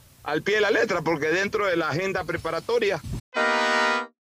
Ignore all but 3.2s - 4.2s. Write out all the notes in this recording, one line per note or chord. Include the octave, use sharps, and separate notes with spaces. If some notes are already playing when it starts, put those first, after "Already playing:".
A#3 B3 D#4 G4 A#4 B4